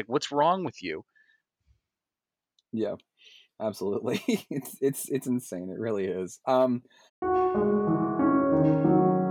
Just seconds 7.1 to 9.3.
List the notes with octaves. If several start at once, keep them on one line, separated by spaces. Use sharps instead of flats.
F#4
G#3
E3
C#4
D#3
F#3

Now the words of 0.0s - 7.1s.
Like, what's wrong with you? yeah absolutely it's it's it's insane it really is um